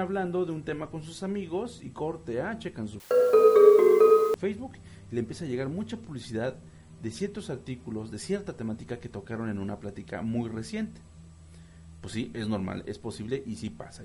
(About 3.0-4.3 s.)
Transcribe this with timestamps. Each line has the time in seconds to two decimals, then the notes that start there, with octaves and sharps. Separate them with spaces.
3.11 B4
3.33 A4
3.56 G#4
3.79 F#4
4.00 A4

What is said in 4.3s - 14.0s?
Facebook y le empieza a llegar mucha publicidad de ciertos artículos de cierta temática que tocaron en una plática muy reciente. Pues sí, es normal, es posible y sí pasa